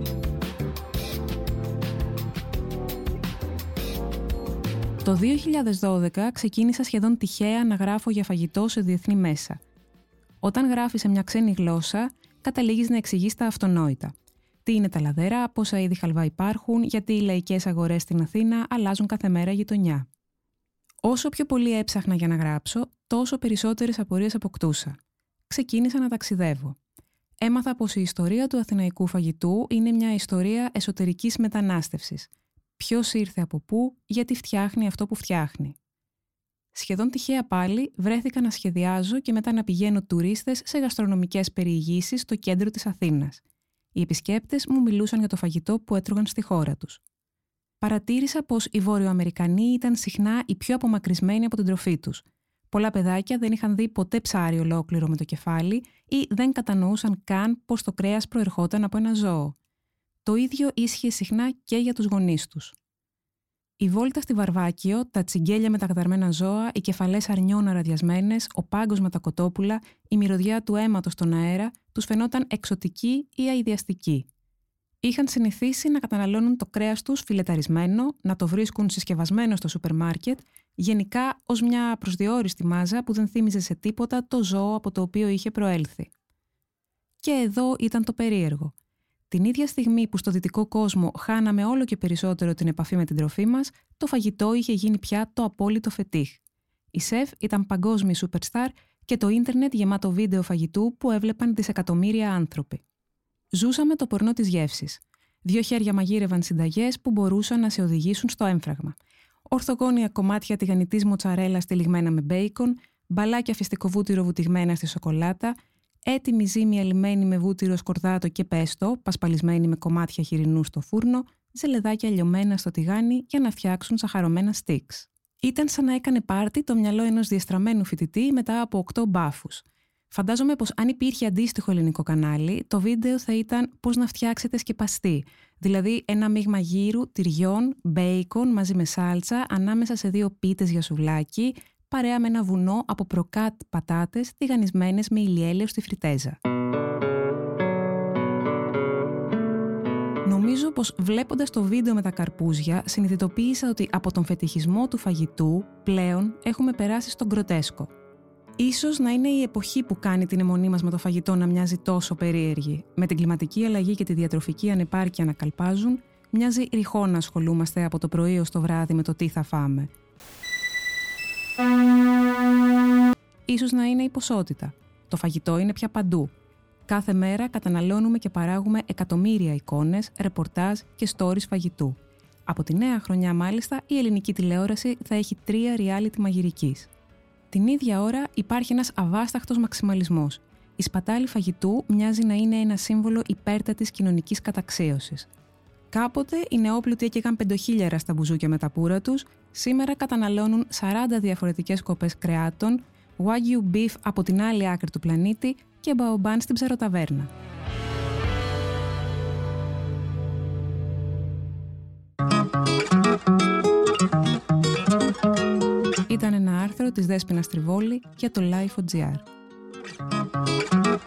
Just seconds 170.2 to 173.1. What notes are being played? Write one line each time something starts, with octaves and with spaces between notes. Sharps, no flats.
B6
E7
B3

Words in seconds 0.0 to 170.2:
Το 2012 ξεκίνησα σχεδόν τυχαία να γράφω για φαγητό σε διεθνή μέσα. Όταν γράφεις σε μια ξένη γλώσσα, καταλήγεις να εξηγείς τα αυτονόητα– τι είναι τα λαδέρα, πόσα είδη χαλβά υπάρχουν, γιατί οι λαϊκές αγορές στην Αθήνα αλλάζουν κάθε μέρα γειτονιά. Όσο πιο πολύ έψαχνα για να γράψω, τόσο περισσότερες απορίες αποκτούσα. Ξεκίνησα να ταξιδεύω. Έμαθα πως η ιστορία του αθηναϊκού φαγητού είναι μια ιστορία εσωτερικής μετανάστευσης. Ποιος ήρθε από πού, γιατί φτιάχνει αυτό που φτιάχνει. Σχεδόν τυχαία πάλι βρέθηκα να σχεδιάζω και μετά να πηγαίνω τουρίστες σε γαστρονομικές περιηγήσεις στο κέντρο της Αθήνας– οι επισκέπτες μου μιλούσαν για το φαγητό που έτρωγαν στη χώρα τους. Παρατήρησα πως οι Βόρειο-Αμερικανοί ήταν συχνά οι πιο απομακρυσμένοι από την τροφή τους. Πολλά παιδάκια δεν είχαν δει ποτέ ψάρι ολόκληρο με το κεφάλι ή δεν κατανοούσαν καν πως το κρέας προερχόταν από ένα ζώο. Το ίδιο ίσχυε συχνά και για τους γονείς τους. Η βόλτα στη Βαρβάκιο, τα τσιγκέλια με τα καταρμένα ζώα, οι κεφαλές αρνιών αραδιασμένες, ο πάγκος με τα κοτόπουλα, η μυρωδιά του αίματος στον αέρα, τους φαινόταν εξωτική ή αειδιαστική. Είχαν συνηθίσει να καταναλώνουν το κρέας τους φιλεταρισμένο, να το βρίσκουν συσκευασμένο στο σούπερ μάρκετ, γενικά ως μια προσδιορίστη μάζα που δεν θύμιζε σε τίποτα το ζώο από το οποίο είχε προέλθει. Και εδώ ήταν το περίεργο. Την ίδια στιγμή που στο δυτικό κόσμο χάναμε όλο και περισσότερο την επαφή με την τροφή μας, το φαγητό είχε γίνει πια το απόλυτο φετίχ. Η σεφ ήταν παγκόσμια superstar και το ίντερνετ γεμάτο βίντεο φαγητού που έβλεπαν δισεκατομμύρια άνθρωποι. Ζούσαμε το πορνό της γεύσης. Δύο χέρια μαγείρευαν συνταγές που μπορούσαν να σε οδηγήσουν στο έμφραγμα. Ορθογόνια κομμάτια τηγανιτής μοτσαρέλας στυλιγμένα με μπέικον, μπαλάκια φυστικό βούτυρο βουτυγμένα στη σοκολάτα, έτοιμη ζύμη αλυμένη με βούτυρο σκορδάτο και πέστο, πασπαλισμένη με κομμάτια χοιρινού στο φούρνο, ζελεδάκια λιωμένα στο τηγάνι για να φτιάξουν σαχαρωμένα στίξ. Ήταν σαν να έκανε πάρτι το μυαλό ενός διαστραμμένου φοιτητή μετά από 8 μπάφους. Φαντάζομαι πως αν υπήρχε αντίστοιχο ελληνικό κανάλι, το βίντεο θα ήταν πώς να φτιάξετε σκεπαστή. Δηλαδή ένα μείγμα γύρου, τυριών, μπέικον μαζί με σάλτσα ανάμεσα σε δύο πίτες για σουβλάκι, παρέα με ένα βουνό από προκάτ πατάτες τηγανισμένες με ηλιέλαιο στη φριτέζα. Νομίζω πως βλέποντας το βίντεο με τα καρπούζια συνειδητοποίησα ότι από τον φετιχισμό του φαγητού πλέον έχουμε περάσει στον γκροτέσκο. Ίσως να είναι η εποχή που κάνει την αιμονή μας με το φαγητό να μοιάζει τόσο περίεργη. Με την κλιματική αλλαγή και τη διατροφική ανεπάρκεια να καλπάζουν, μοιάζει ρηχό να ασχολούμαστε από το πρωί ως το βράδυ με το τι θα φάμε